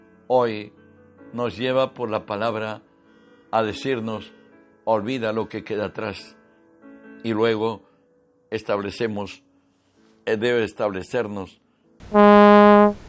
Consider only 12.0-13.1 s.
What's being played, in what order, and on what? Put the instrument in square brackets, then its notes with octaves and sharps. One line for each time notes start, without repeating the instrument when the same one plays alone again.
[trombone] G#3